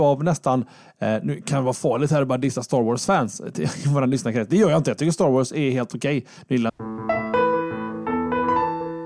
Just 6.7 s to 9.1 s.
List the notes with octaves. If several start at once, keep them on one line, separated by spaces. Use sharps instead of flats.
A2
A2
E5
A2
E3 B4
E3
A2
E3
E2 A4
E3
B4
E3
B5
A5
E3
E3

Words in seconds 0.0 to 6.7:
av nästan, eh, nu kan det vara farligt här att bara dissa Star Wars-fans i våra lyssnarkrets. Det gör jag inte. Jag tycker Star Wars är helt okej. Okay. Nu gillar